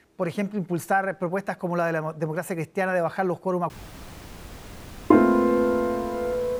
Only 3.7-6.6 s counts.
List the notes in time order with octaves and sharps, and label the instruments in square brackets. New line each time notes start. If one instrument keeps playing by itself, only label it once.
[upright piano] A3 A#3 C4 [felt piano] F4 [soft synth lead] B4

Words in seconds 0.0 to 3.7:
por ejemplo, impulsar propuestas como la de la democracia cristiana de bajar los quórum a